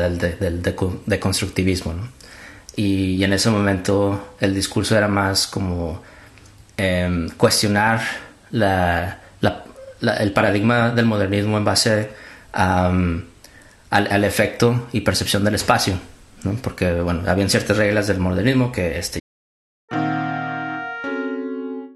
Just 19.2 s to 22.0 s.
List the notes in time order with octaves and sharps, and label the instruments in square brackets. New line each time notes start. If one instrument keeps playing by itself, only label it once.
[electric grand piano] A#2 D#3 C4 [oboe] A#4 [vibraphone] F5 F#5
[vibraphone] C4 F#4 A4 [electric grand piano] C#4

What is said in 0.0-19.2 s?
del, de, del deconstructivismo y, en ese momento el discurso era más como em, cuestionar el paradigma del modernismo en base al, al efecto y percepción del espacio ¿no? porque bueno, habían ciertas reglas del modernismo que este,